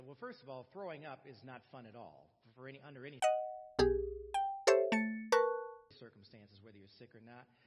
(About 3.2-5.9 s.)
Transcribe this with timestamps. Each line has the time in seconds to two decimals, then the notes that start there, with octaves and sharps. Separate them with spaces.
3.22 D#5 F#5
3.79 B1 G4 G#4
4.34 G5
4.67 G4 A4 C5 C#5 E5
4.92 A3 A6 C#7
5.32 A#4 B4 A5 C#6 F#6